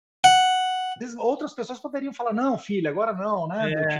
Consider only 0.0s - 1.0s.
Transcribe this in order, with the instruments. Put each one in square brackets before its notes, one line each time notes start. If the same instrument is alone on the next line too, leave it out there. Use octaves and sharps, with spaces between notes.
[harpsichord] F#5